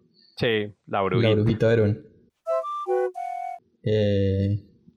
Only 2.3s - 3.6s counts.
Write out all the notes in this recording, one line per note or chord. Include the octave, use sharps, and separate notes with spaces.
C5 E5 E6
D6
F#4 B4 G5
F5 F#5